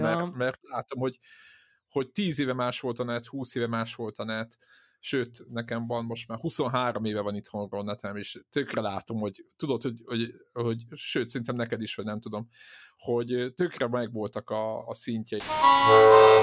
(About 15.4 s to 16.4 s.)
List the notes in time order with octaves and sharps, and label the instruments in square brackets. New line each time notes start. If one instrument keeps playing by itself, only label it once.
[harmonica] D#4
C#4 B5 C#6
[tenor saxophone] A2
[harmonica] D#4 G4 C5